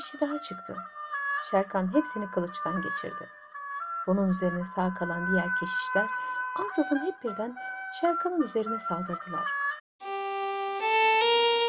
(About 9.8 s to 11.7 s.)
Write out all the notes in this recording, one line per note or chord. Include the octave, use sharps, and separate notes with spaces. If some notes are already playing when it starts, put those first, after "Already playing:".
G4
A4
A#4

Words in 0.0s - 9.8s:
kişi daha çıktı. Şerkan hepsini kılıçtan geçirdi. Bunun üzerine sağ kalan diğer keşişler ansızın hep birden Şerkan'ın üzerine saldırdılar.